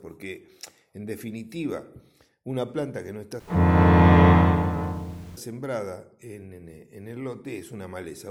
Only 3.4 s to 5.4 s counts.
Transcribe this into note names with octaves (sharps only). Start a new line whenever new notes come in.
F2 G#2 D3 D#3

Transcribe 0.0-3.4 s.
porque en definitiva una planta que no está